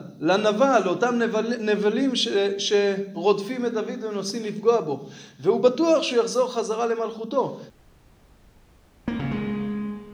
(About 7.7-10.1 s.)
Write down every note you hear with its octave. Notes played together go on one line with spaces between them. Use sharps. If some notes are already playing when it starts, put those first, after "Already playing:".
A#3
C#3
G#3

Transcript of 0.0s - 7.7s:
לנבל, לאותם נבל, נבלים ש, שרודפים את דוד ומנסים לפגוע בו. והוא בטוח שהוא יחזור חזרה למלכותו.